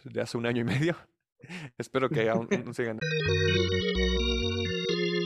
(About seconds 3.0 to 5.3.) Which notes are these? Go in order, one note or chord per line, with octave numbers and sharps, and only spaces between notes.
D#3 B4
A#4
G#4
F#2 F#4 A#4
F#3
F4
F#3 F#4
G#4
B1 F#4 A#4
A#3
F#2
F3
F3 F4 G#4